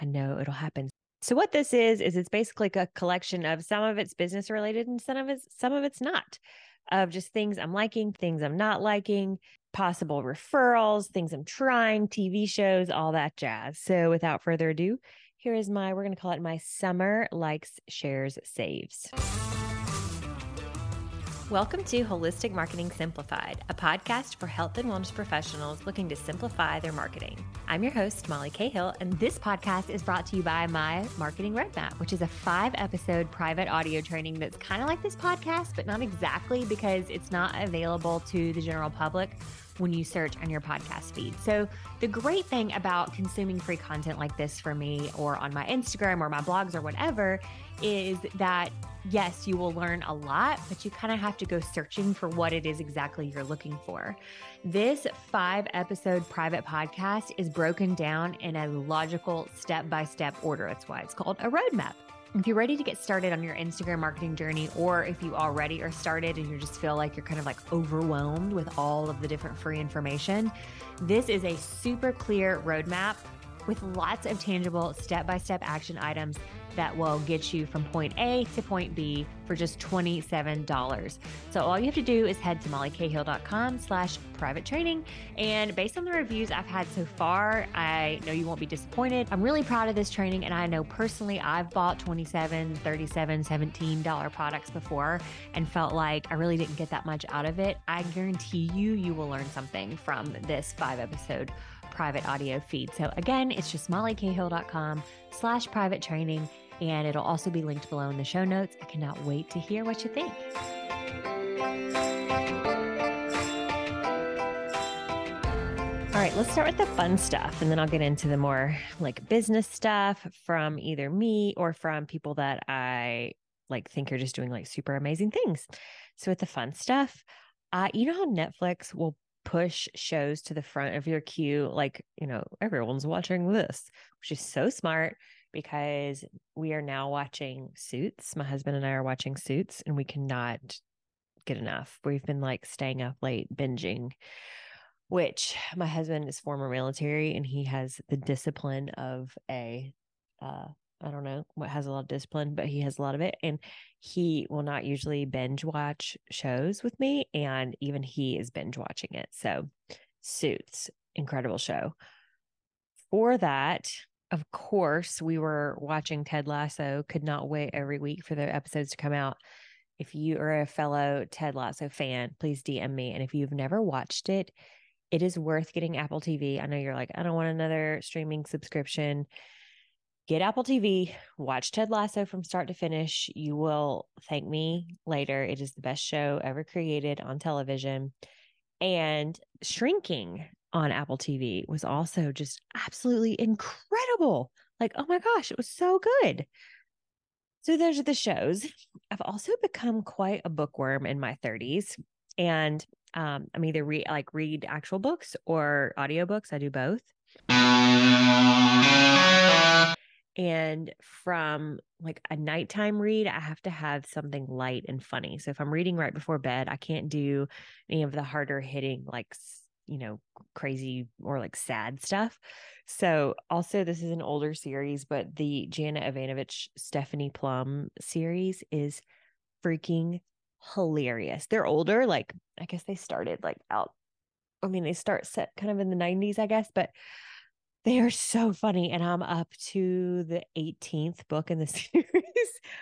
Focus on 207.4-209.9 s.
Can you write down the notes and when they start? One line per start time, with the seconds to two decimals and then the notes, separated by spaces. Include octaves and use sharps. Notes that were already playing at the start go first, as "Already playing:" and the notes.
207.50 B2
208.82 C#3
209.16 F#3
209.48 E3